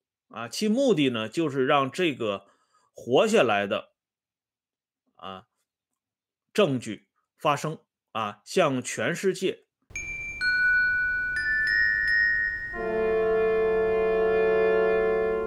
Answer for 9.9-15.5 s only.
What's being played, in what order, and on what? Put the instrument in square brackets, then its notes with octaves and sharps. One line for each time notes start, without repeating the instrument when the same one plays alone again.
[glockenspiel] D7
F#6
A6
A#6
A#6
[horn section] F#3 A3 F4